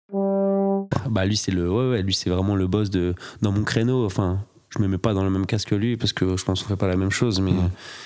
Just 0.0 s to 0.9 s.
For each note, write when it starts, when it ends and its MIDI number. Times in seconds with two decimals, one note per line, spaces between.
0.12 0.78 55